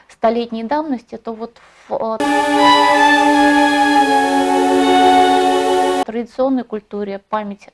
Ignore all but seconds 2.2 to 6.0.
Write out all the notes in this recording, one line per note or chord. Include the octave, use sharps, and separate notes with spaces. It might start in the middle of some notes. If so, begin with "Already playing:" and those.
Already playing: D4 G#4
B5
A5
G#5
C#4 F#4 A4
F#5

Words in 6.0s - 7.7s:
традиционной культуре память,